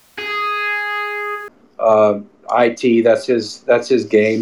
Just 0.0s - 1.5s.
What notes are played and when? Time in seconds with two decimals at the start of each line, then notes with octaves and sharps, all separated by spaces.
0.18 G#4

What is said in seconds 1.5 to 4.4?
uh, IT. That's his. That's his game.